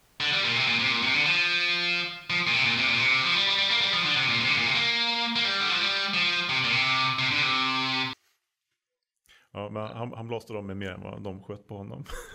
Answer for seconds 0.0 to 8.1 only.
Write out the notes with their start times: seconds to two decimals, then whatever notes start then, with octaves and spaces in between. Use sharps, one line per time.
0.20 D3
0.32 G3
0.45 A#2
0.56 C3
0.68 A#2
0.79 C3
0.91 A#2
1.03 C3
1.14 D3
1.26 F3
2.30 F3
2.47 A#2
2.53 C3
2.65 A#2
2.77 C3
2.88 A#2
3.00 C3
3.24 F3
3.35 G3
3.47 G3
3.59 G3
3.70 A#3
3.81 G3
3.93 F3
4.05 D3
4.17 C3
4.28 A#2
4.40 C3
4.48 D3
4.57 A#2
4.66 C3
4.75 A#3
5.36 A#3
5.45 G3
5.60 D3
5.70 F3
5.80 G3
6.14 F3
6.49 C3
6.64 A#2
6.72 C3
7.19 C3
7.31 D3
7.43 C3